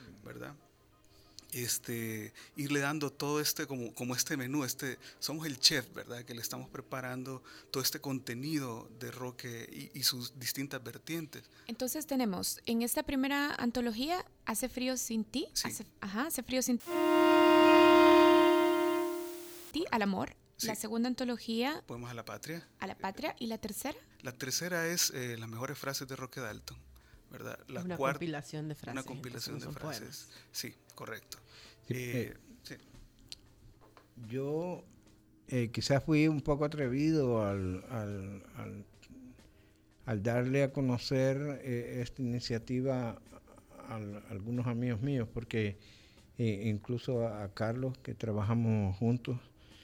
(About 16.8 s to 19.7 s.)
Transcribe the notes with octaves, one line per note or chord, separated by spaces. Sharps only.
D#4 F4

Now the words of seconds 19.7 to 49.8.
ti, al amor. La segunda antología. Podemos a la patria. A la patria. ¿Y la tercera? La tercera es eh, las mejores frases de Roque Dalton, ¿verdad? La una compilación de frases. Una compilación de frases. Sí, correcto. Eh, sí yo eh, quizás fui un poco atrevido al, al, darle a conocer eh, esta iniciativa a, algunos amigos míos, porque eh, incluso a, Carlos, que trabajamos juntos,